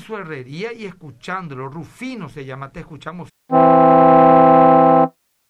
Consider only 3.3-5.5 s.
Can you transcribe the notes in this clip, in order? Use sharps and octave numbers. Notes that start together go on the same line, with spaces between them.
E3 C4